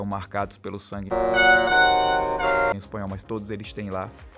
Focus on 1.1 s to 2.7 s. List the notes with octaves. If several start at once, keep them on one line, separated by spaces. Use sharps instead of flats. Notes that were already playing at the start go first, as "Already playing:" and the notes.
Already playing: A#2 F#3
F#5
C3 D#3 F#3 F#5
C3 D#3 F#3 F5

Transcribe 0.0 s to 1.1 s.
o Marcados pelo Sangue